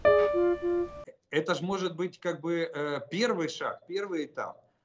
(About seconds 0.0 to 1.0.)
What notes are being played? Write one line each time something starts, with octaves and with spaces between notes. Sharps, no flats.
G#4 D5
F4
F4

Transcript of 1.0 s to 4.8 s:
это ж может быть как бы первый шаг, первый этап